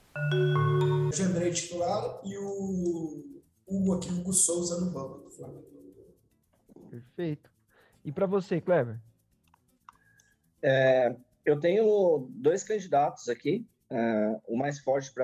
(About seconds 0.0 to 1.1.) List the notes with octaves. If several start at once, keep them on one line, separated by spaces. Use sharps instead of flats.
D3
F#4
A2
A#5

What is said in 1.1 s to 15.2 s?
Jandrei titular e o Hugo aqui, o Hugo Souza no banco do Flamengo. Perfeito. E para você, Clever? É, eu tenho dois candidatos aqui. É, o mais forte para